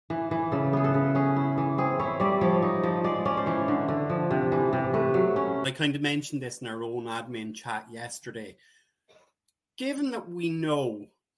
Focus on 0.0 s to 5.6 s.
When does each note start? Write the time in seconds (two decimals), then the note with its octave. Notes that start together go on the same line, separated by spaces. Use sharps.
0.10 E3
0.31 E3
0.52 C#3 A4
0.73 B3 G#4
0.84 A4
0.94 C#3
1.15 C#4 G#4
1.36 E4
1.58 E3
1.78 C4 G#4
2.00 E4 C#5
2.20 G3 D5
2.41 F3 C#5
2.62 D#4
2.83 F3
3.04 G#3 D5
3.25 C#4 D5
3.37 C5
3.46 E3 C#5
3.68 D3
3.88 D3
4.10 F3
4.31 C3
4.52 E3
4.73 C3
4.94 A3 B4
5.14 F#3
5.36 C#4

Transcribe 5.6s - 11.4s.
I kind of mentioned this in our own admin chat yesterday. Given that we know